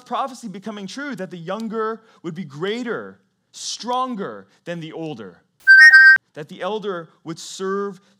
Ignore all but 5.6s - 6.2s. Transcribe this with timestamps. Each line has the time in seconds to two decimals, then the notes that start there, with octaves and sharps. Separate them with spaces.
5.68 G6
5.79 A#6
5.92 G6